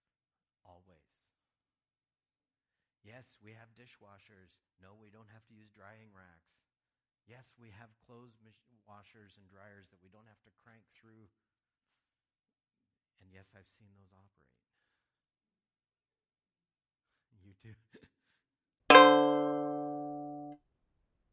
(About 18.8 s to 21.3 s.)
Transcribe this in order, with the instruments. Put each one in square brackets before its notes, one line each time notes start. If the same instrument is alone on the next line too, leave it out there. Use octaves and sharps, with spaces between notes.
[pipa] D3 C5